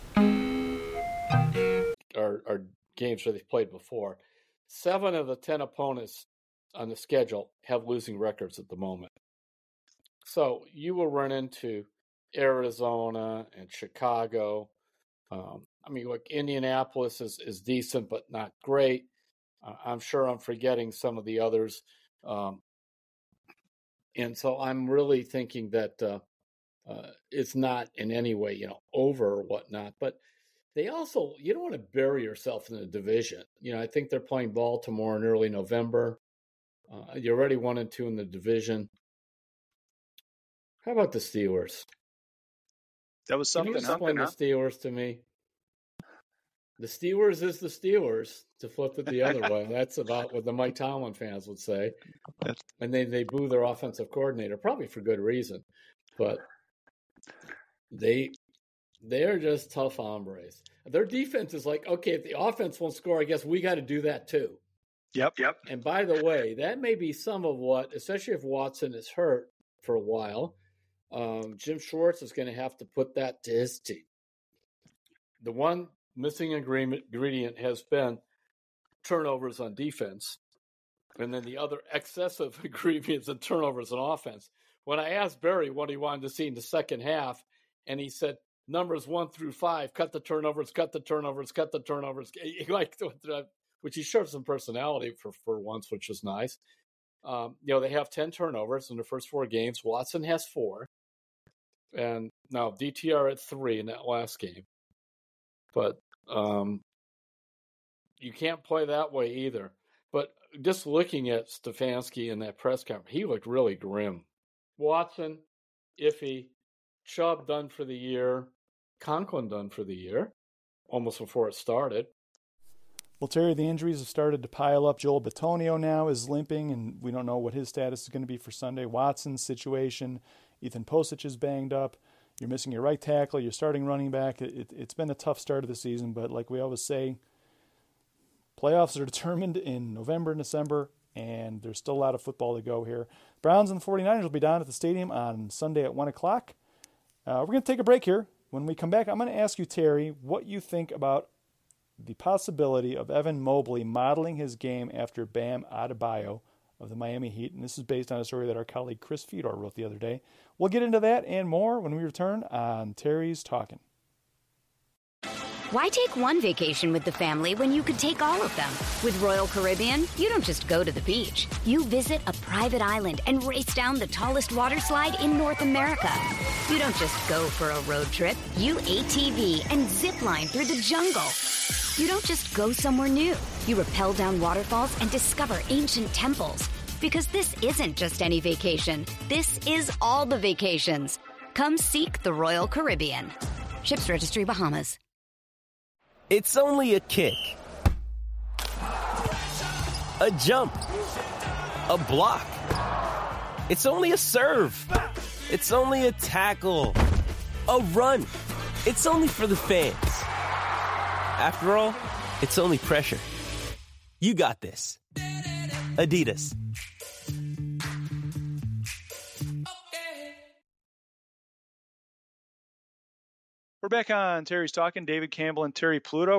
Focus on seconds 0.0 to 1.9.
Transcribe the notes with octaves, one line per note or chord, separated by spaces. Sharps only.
G#3 C4 G#4 B4
F5
B2 D#3 G5 D#6
F#3 A#4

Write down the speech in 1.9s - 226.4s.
are, are games that they've played before. Seven of the 10 opponents on the schedule have losing records at the moment. So you will run into Arizona and Chicago. Um, I mean, look, Indianapolis is, is decent, but not great. Uh, I'm sure I'm forgetting some of the others. Um, and so I'm really thinking that uh, uh, it's not in any way, you know, over or whatnot. But they also, you don't want to bury yourself in the division. You know, I think they're playing Baltimore in early November. Uh, you're already one and two in the division. How about the Steelers? That was something. You huh? explain the Steelers to me? The Steelers is the Steelers. To flip it the other way, that's about what the Mike Tomlin fans would say. That's- And they they boo their offensive coordinator, probably for good reason. But they they are just tough hombres. Their defense is like, okay, if the offense won't score, I guess we got to do that too. Yep. Yep. And by the way, that may be some of what, especially if Watson is hurt for a while, um, Jim Schwartz is going to have to put that to his team. The one missing ingredient, has been turnovers on defense, and then the other excessive ingredients and turnovers on offense. When I asked Berry what he wanted to see in the second half, and he said numbers one through five, cut the turnovers, cut the turnovers, cut the turnovers. The which he showed some personality for, for once, which was nice. Um, you know, they have 10 turnovers in the first four games. Watson has four. And now DTR at three in that last game. But um, you can't play that way either. But just looking at Stefanski in that press conference, he looked really grim. Watson, iffy. Chubb done for the year. Conklin done for the year, almost before it started. Well, Terry, the injuries have started to pile up. Joel Bitonio now is limping, and we don't know what his status is going to be for Sunday. Watson's situation, Ethan Pocic is banged up. You're missing your right tackle. You're starting running back. It, has been a tough start of the season, but like we always say, playoffs are determined in November and December, and there's still a lot of football to go here. Browns and the 49ers will be down at the stadium on Sunday at 1 o'clock. Uh, we're going to take a break here. When we come back, I'm going to ask you, Terry, what you think about the possibility of Evan Mobley modeling his game after Bam Adebayo of the Miami Heat. And this is based on a story that our colleague Chris Fedor wrote the other day. We'll get into that and more when we return on Terry's Talking. Why take one vacation with the family when you could take all of them? With Royal Caribbean, you don't just go to the beach. You visit a private island and race down the tallest water slide in North America. You don't just go for a road trip. You ATV and zip line through the jungle. You don't just go somewhere new. You rappel down waterfalls and discover ancient temples. Because this isn't just any vacation. This is all the vacations. Come seek the Royal Caribbean. Ships Registry Bahamas. It's only a kick, a jump, a block. It's only a serve. It's only a tackle, a run. It's only for the fans. After all, it's only pressure. You got this. Adidas. We're back on Terry's Talking. David Campbell and Terry Pluto.